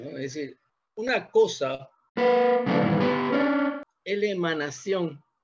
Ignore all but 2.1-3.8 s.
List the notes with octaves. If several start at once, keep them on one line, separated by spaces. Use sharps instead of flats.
A#3 B4
C#3 E3 F#3 A3 B3 D4
G2 A#2 D#3 E3
B3 G4 B4
C#4 D4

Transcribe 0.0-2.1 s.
Es decir, una cosa